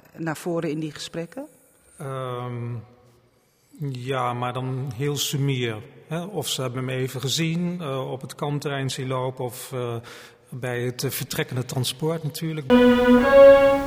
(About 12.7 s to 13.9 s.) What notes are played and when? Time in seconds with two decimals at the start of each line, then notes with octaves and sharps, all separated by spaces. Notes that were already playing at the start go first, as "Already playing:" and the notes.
Already playing: B3 B4
13.20 C#4 C#5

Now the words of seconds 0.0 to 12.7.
naar voren in die gesprekken? Um, ja, maar dan heel sumier. Of ze hebben hem even gezien uh, op het kampterrein zien lopen of uh, bij het vertrekkende transport natuurlijk.